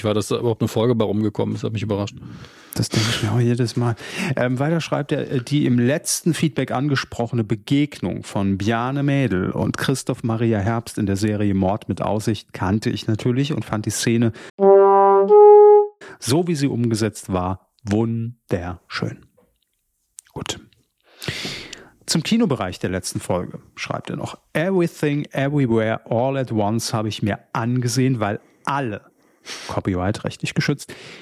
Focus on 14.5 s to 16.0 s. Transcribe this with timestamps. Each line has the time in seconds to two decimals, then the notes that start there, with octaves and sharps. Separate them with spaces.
14.61 G3
15.29 G#4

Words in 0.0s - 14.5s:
war, dass da überhaupt eine Folge bei rumgekommen ist, hat mich überrascht. Das denke ich mir auch jedes Mal. Ähm, weiter schreibt er, äh, die im letzten Feedback angesprochene Begegnung von Bjarne Mädel und Christoph Maria Herbst in der Serie Mord mit Aussicht kannte ich natürlich und fand die Szene,